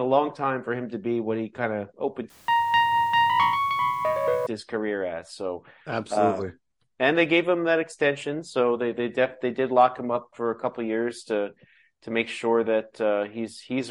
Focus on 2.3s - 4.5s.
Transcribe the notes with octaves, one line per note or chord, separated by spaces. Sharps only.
A#5
A#5
A#5
B5
C#6
C#6
C#6
B5
D#5
C#5
B4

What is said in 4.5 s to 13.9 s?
his career as. So absolutely. Uh, and they gave him that extension, so they they def- they did lock him up for a couple years to to make sure that uh, he's he's